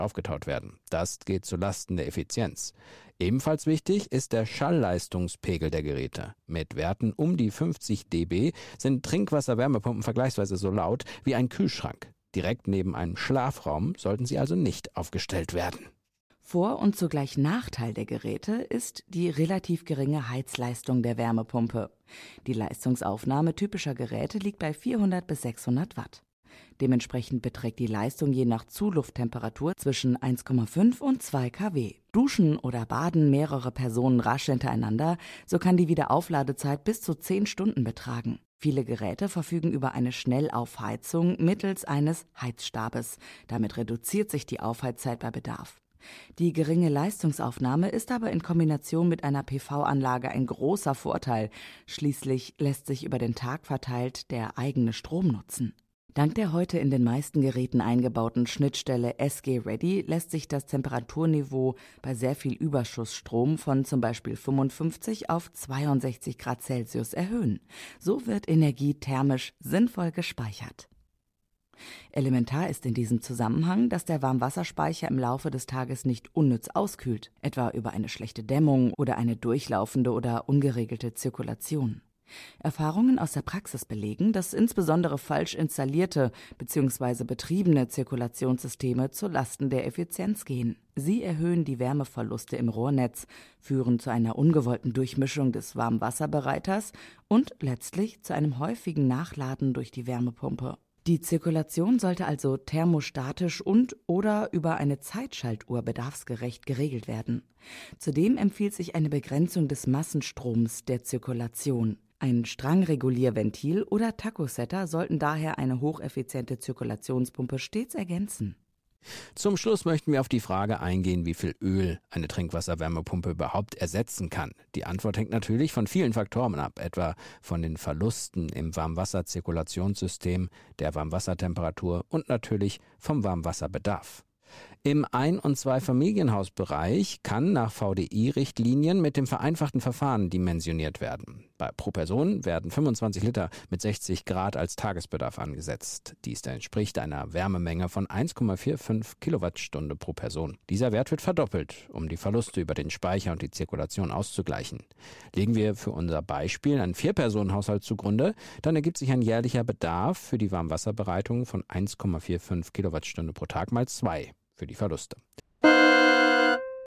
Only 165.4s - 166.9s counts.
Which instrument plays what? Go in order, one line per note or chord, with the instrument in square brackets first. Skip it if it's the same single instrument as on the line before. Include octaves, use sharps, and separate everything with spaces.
[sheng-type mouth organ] B3 F5 F#6 [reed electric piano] D#4 [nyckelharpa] C5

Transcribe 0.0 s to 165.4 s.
aufgetaut werden. Das geht zu Lasten der Effizienz. Ebenfalls wichtig ist der Schallleistungspegel der Geräte. Mit Werten um die 50 dB sind Trinkwasser-Wärmepumpen vergleichsweise so laut wie ein Kühlschrank. Direkt neben einem Schlafraum sollten sie also nicht aufgestellt werden. Vor- und zugleich Nachteil der Geräte ist die relativ geringe Heizleistung der Wärmepumpe. Die Leistungsaufnahme typischer Geräte liegt bei 400 bis 600 Watt. Dementsprechend beträgt die Leistung je nach Zulufttemperatur zwischen 1,5 und 2 kW. Duschen oder baden mehrere Personen rasch hintereinander, so kann die Wiederaufladezeit bis zu 10 Stunden betragen. Viele Geräte verfügen über eine Schnellaufheizung mittels eines Heizstabes. Damit reduziert sich die Aufheizzeit bei Bedarf. Die geringe Leistungsaufnahme ist aber in Kombination mit einer PV-Anlage ein großer Vorteil. Schließlich lässt sich über den Tag verteilt der eigene Strom nutzen. Dank der heute in den meisten Geräten eingebauten Schnittstelle SG Ready lässt sich das Temperaturniveau bei sehr viel Überschussstrom von zum Beispiel 55 auf 62 Grad Celsius erhöhen. So wird Energie thermisch sinnvoll gespeichert. Elementar ist in diesem Zusammenhang, dass der Warmwasserspeicher im Laufe des Tages nicht unnütz auskühlt, etwa über eine schlechte Dämmung oder eine durchlaufende oder ungeregelte Zirkulation. Erfahrungen aus der Praxis belegen, dass insbesondere falsch installierte bzw. betriebene Zirkulationssysteme zu Lasten der Effizienz gehen. Sie erhöhen die Wärmeverluste im Rohrnetz, führen zu einer ungewollten Durchmischung des Warmwasserbereiters und letztlich zu einem häufigen Nachladen durch die Wärmepumpe. Die Zirkulation sollte also thermostatisch und oder über eine Zeitschaltuhr bedarfsgerecht geregelt werden. Zudem empfiehlt sich eine Begrenzung des Massenstroms der Zirkulation. Ein Strangregulierventil oder Tachosetter sollten daher eine hocheffiziente Zirkulationspumpe stets ergänzen. Zum Schluss möchten wir auf die Frage eingehen, wie viel Öl eine Trinkwasserwärmepumpe überhaupt ersetzen kann. Die Antwort hängt natürlich von vielen Faktoren ab, etwa von den Verlusten im Warmwasserzirkulationssystem, der Warmwassertemperatur und natürlich vom Warmwasserbedarf. Im Ein- und Zweifamilienhausbereich kann nach VDI-Richtlinien mit dem vereinfachten Verfahren dimensioniert werden. Bei, pro Person werden 25 Liter mit 60 Grad als Tagesbedarf angesetzt. Dies entspricht einer Wärmemenge von 1,45 Kilowattstunde pro Person. Dieser Wert wird verdoppelt, um die Verluste über den Speicher und die Zirkulation auszugleichen. Legen wir für unser Beispiel einen Vier-Personen-Haushalt zugrunde, dann ergibt sich ein jährlicher Bedarf für die Warmwasserbereitung von 1,45 Kilowattstunde pro Tag mal zwei für die Verluste.